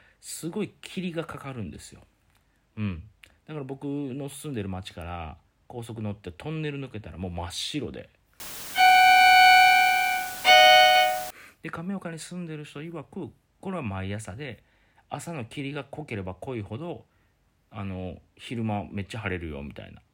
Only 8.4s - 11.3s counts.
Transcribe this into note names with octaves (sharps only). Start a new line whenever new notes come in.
F#5 G5
D#5 F#5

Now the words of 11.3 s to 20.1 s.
で亀岡に住んでる人曰くこれは毎朝で朝の霧が濃ければ濃いほどあの昼間めっちゃ晴れるよみたいな。